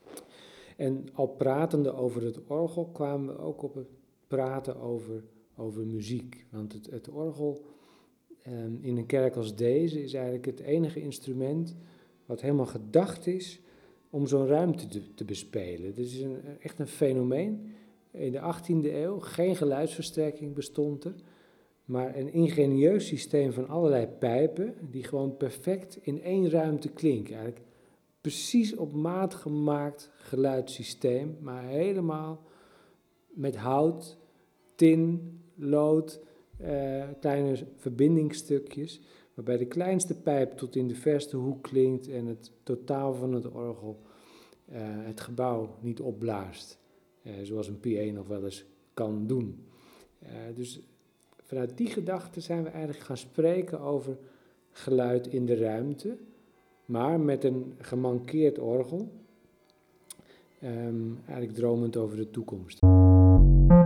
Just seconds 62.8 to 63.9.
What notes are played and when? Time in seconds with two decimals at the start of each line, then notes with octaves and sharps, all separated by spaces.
62.83 F#2
63.37 F#1
63.70 F3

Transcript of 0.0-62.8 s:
En al pratende over het orgel kwamen we ook op het praten over, over muziek. Want het, het orgel ehm, in een kerk als deze is eigenlijk het enige instrument wat helemaal gedacht is om zo'n ruimte te, bespelen. Het is een, echt een fenomeen. In de 18e eeuw geen geluidsversterking bestond er, maar een ingenieus systeem van allerlei pijpen die gewoon perfect in één ruimte klinken. Eigenlijk precies op maat gemaakt geluidssysteem, maar helemaal met hout, tin, lood, eh, kleine verbindingstukjes, waarbij de kleinste pijp tot in de verste hoek klinkt en het totaal van het orgel uh, het gebouw niet opblaast, uh, zoals een PA nog wel eens kan doen. Uh, dus vanuit die gedachte zijn we eigenlijk gaan spreken over geluid in de ruimte, maar met een gemankeerd orgel, um, eigenlijk dromend over de toekomst.